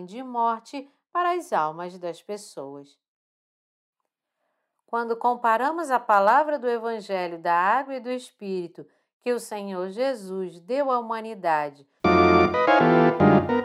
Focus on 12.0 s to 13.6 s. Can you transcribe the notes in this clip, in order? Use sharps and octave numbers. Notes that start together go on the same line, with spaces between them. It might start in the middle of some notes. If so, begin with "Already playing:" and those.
F2 F#3 A3 D#4 F4 D6
B4 D#5
D#4 E4 C5 C#5 F5 G#5
E3 B3 F4 G4 A4
F#2 D3 G3 G#3 D#4 F4
B3 A#4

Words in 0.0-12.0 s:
de morte para as almas das pessoas. Quando comparamos a palavra do Evangelho da Água e do Espírito que o Senhor Jesus deu à humanidade